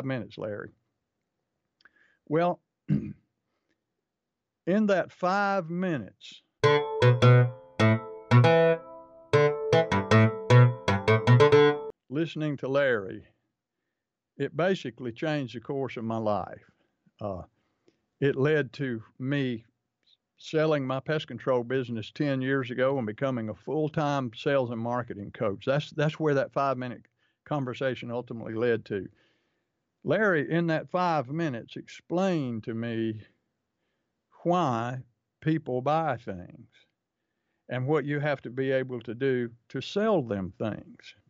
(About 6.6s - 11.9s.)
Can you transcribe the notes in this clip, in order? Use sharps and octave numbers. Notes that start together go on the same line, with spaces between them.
D3
B2
B2
A2
B2
E3
D3
E3
G2
A2
B2
G2
A2
B2
D3
D3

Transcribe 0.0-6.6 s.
minutes, Larry. Well, in that five minutes